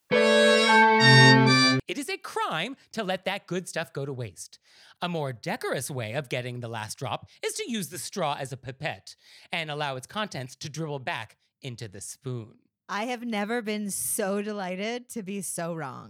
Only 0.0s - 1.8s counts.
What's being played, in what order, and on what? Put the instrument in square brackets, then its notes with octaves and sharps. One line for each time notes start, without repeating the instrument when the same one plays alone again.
[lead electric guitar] A3 [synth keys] B4 D5 [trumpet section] C#5
[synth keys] A5 G6 C#7
[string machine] C3 [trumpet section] F#4 A#5
[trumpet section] D5 G5 D6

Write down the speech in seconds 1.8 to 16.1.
it is a crime to let that good stuff go to waste. A more decorous way of getting the last drop is to use the straw as a pipette and allow its contents to dribble back into the spoon. I have never been so delighted to be so wrong.